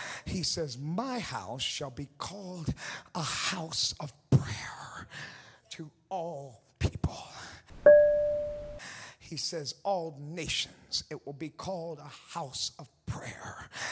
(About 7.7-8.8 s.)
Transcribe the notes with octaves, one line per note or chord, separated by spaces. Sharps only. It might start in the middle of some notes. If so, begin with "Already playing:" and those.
D5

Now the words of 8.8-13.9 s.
He says, All nations, it will be called a house of prayer